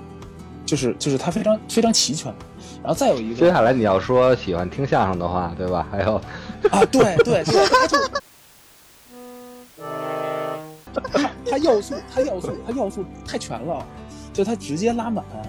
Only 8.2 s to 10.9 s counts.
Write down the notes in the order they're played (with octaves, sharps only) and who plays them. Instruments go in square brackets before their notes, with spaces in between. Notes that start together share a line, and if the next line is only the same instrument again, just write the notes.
[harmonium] B3
[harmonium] C3 A4 D5 [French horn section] D#3